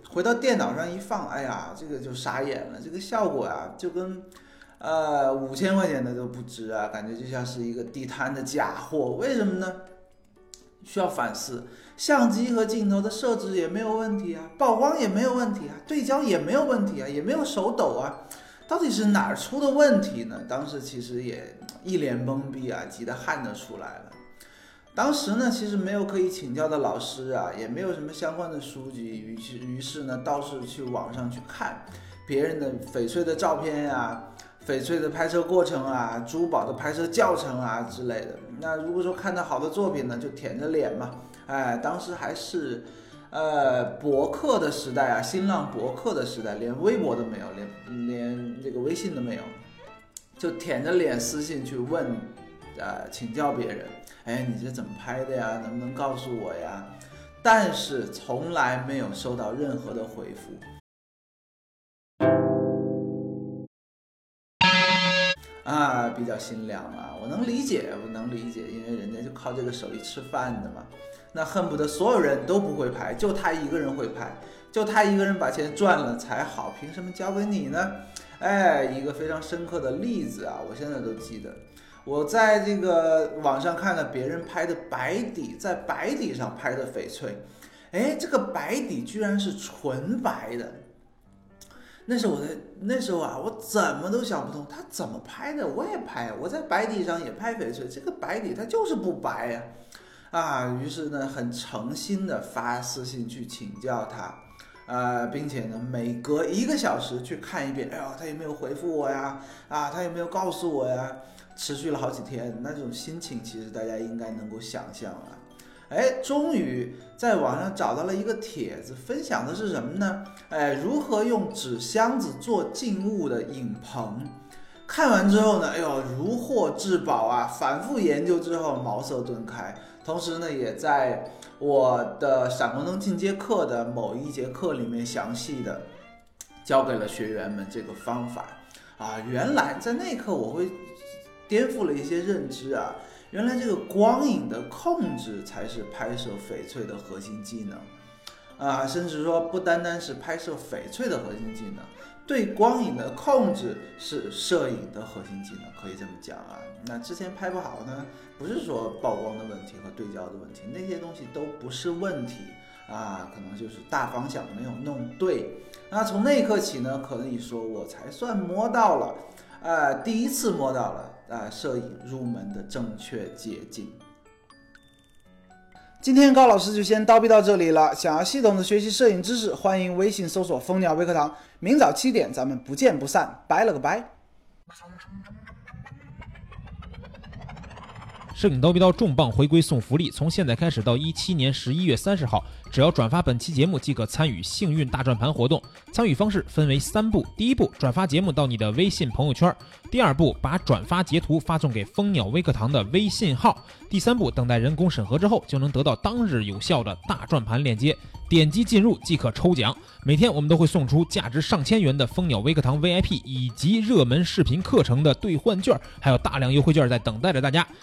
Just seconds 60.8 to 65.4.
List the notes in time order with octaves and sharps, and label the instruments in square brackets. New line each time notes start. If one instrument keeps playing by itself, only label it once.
[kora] G#2 C3 E3
[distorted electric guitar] C#5 A#5